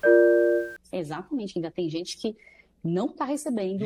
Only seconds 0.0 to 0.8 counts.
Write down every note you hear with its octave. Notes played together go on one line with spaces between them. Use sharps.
F4 A#4 D5 G6